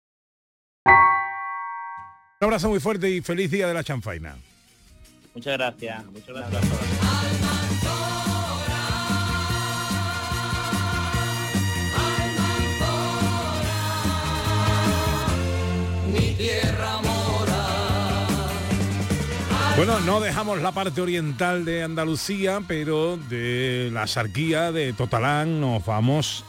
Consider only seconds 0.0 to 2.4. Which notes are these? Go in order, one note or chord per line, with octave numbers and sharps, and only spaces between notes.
G5 A#5 C#6 B6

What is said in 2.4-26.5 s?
abrazo muy fuerte y feliz Día de la Chanfaina. Muchas gracias, muchas gracias. Mi tierra. Bueno, no dejamos la parte oriental de Andalucía, pero de la Sarquía de Totalán nos vamos